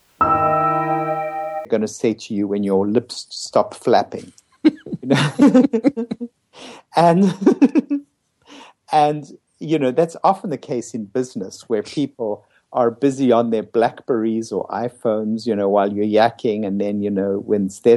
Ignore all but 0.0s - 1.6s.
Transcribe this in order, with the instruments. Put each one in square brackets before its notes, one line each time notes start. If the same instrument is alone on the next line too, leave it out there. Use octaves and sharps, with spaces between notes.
[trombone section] D#3 E4 [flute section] D#5 G5 [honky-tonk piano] E6